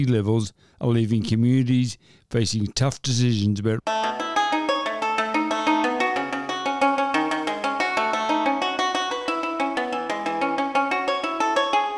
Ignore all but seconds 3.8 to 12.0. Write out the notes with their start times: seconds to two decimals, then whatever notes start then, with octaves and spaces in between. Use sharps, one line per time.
3.87 A3
4.03 B2
4.20 E4
4.36 G#4
4.52 D#4
4.69 C#5
4.86 A3
5.02 A4
5.18 A3
5.34 D#4
5.51 A3
5.67 D#4
5.84 B3
6.00 F#4
6.16 C#3
6.33 C#3
6.49 F#4
6.66 C#4
6.81 C#4
6.98 C#4
7.14 D#3
7.31 D#3
7.47 G#3
7.64 C#4
7.80 F#4
7.97 A3
8.13 A3
8.29 D#4
8.46 C#4
8.62 F#4
8.79 F#4
8.95 F#4
9.11 B4
9.28 E4
9.43 E4
9.60 C#4
9.77 B3
9.92 E3
10.10 G#3
10.26 E3
10.41 C#4
10.58 C#4
10.75 C#4
10.91 F#4
11.08 C#5
11.24 E4
11.40 A4
11.56 C#5
11.73 G#4